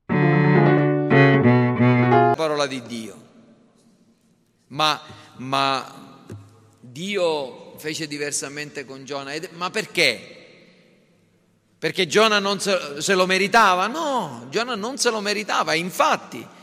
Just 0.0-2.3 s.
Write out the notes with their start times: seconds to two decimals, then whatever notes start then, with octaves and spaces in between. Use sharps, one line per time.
0.09 D3 F#3
0.22 F3
0.32 F#3
0.44 F#3
0.55 F3 G#3
0.66 D4 F#4
0.77 D4 F#4
1.10 C#3 F#4 A4
1.45 B2
1.78 B2
2.03 F#4
2.11 F4 G#4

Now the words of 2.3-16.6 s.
parola di Dio. Ma, ma Dio fece diversamente con Giona. Ma perché? Perché Giona non se, lo meritava? No, Giona non se lo meritava. Infatti,